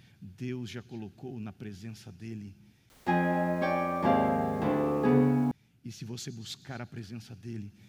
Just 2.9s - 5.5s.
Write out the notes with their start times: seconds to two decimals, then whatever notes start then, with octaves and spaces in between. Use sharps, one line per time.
3.06 F2 C4 D#5 G#5
3.61 C#4 C#5 D5 G5
4.02 D#2 G#2 C4 E4 G4 F5
4.61 D2 D4 E4
5.03 C#3 B3 G#4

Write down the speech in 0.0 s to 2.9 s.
Deus já colocou na presença dEle.